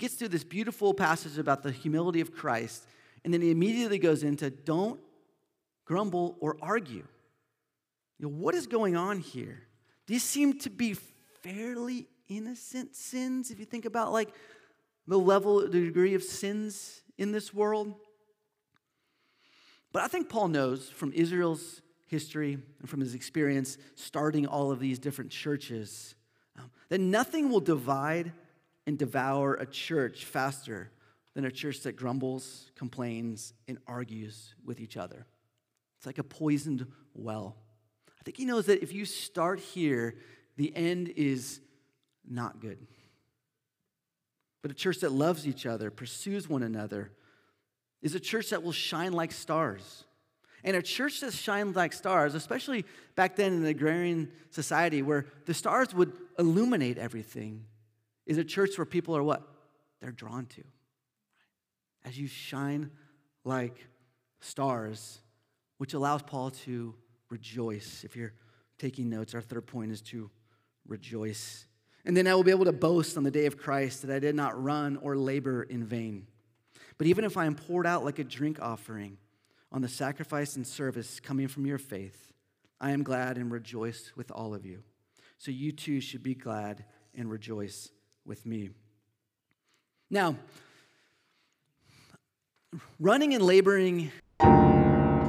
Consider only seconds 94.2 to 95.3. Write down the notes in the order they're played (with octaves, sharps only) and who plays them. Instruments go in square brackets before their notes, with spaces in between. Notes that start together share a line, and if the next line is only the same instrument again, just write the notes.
[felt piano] F#1 D2 F4 G5 A#5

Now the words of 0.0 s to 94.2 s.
gets through this beautiful passage about the humility of Christ, and then he immediately goes into don't grumble or argue. You know, what is going on here? These seem to be fairly innocent sins if you think about like the level, the degree of sins in this world. But I think Paul knows from Israel's history and from his experience starting all of these different churches um, that nothing will divide and devour a church faster than a church that grumbles, complains, and argues with each other. It's like a poisoned well. I think he knows that if you start here, the end is not good. But a church that loves each other, pursues one another, is a church that will shine like stars. And a church that shines like stars, especially back then in the agrarian society where the stars would illuminate everything, is a church where people are what? They're drawn to. As you shine like stars, which allows Paul to rejoice. If you're taking notes, our third point is to rejoice. And then I will be able to boast on the day of Christ that I did not run or labor in vain. But even if I am poured out like a drink offering on the sacrifice and service coming from your faith, I am glad and rejoice with all of you. So you too should be glad and rejoice with me. Now, running and laboring